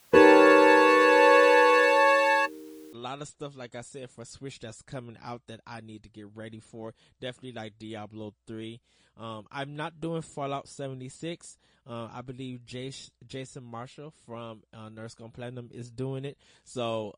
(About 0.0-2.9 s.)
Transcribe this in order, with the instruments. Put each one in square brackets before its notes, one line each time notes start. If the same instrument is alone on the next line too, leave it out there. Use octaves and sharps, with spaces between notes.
[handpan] D#4 G4 A#4 [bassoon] B4 [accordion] C#5 A5